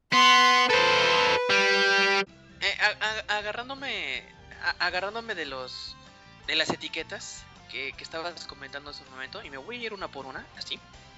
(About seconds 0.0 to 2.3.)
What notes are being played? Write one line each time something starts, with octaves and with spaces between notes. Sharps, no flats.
B3 C6
A4 B4 C5
G3